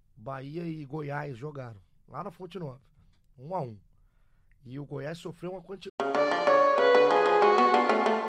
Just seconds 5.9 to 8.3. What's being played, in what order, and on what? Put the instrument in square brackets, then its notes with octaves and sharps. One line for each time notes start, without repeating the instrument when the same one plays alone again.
[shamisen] C#3
[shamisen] D3 [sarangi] D5
[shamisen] F3
[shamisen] D3 [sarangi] C#5
[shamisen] C#3 [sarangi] B4
[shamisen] D3
[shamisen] F3 [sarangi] G#4
[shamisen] F3
[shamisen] G#3 [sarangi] F#4
[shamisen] B3
[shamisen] B3 D4 [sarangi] F4
[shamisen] A3 C#4
A3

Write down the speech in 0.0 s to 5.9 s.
Bahia e Goiás jogaram, lá na Fonte Nova, um a um. E o Goiás sofreu uma quanti...